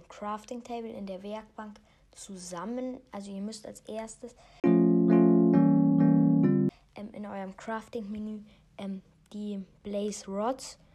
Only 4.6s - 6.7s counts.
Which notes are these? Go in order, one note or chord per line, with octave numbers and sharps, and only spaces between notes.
F3 A3 C#4 F4
F3 A3 C#4 F4
E3 G3 A#3 C#4
E3 G3 A#3 C#4
D3 G3 C4 F4